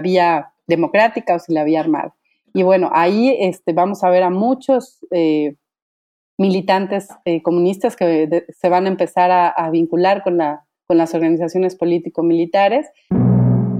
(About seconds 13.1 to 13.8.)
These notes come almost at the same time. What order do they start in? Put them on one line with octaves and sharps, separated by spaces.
F#3 A#3 B2 G#3